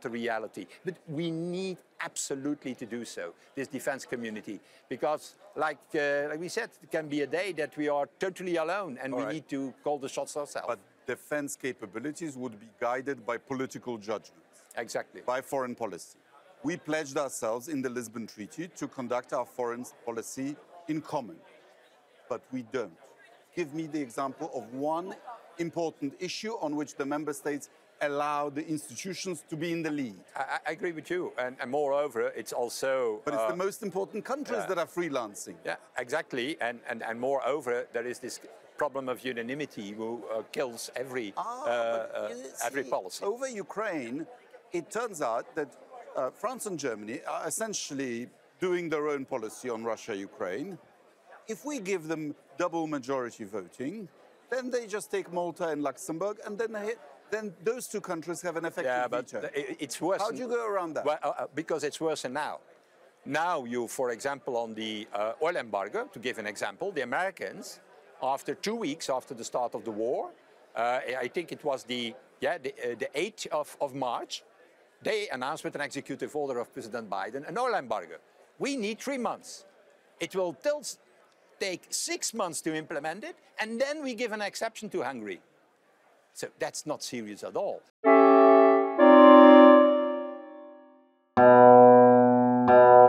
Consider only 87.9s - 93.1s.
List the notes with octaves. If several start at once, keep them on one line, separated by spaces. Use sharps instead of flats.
C#4 G4 A4 E5
C4 D#4 F4 C#5 D5
B2
B2